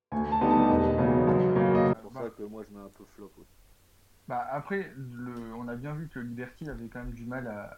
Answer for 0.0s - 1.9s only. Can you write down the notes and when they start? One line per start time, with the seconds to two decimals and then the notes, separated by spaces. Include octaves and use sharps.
0.12 D2 G#5
0.32 A5
0.41 D3 G3 B3 D#4
0.50 A5
0.69 E1 D#5
0.98 E2 C#3 F#3 B3
1.27 F#2
1.56 C#3 F#3 A#3
1.75 D#5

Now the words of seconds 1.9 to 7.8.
C'est pour bah, ça que moi je mets un peu flop aussi. bah, après, le, on a bien vu que Liberty avait quand même du mal à,